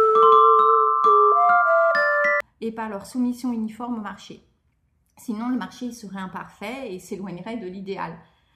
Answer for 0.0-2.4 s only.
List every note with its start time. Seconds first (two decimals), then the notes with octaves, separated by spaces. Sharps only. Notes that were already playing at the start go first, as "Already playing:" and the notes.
Already playing: A4
0.15 D6
0.23 C6
0.32 D6
0.59 E6
1.04 A4 D6
1.09 G#4
1.34 F5
1.49 F6
1.65 E5
1.95 D5 A6
2.24 B6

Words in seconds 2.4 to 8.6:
et par leur soumission uniforme au marché. Sinon, le marché serait imparfait et s'éloignerait de l'idéal.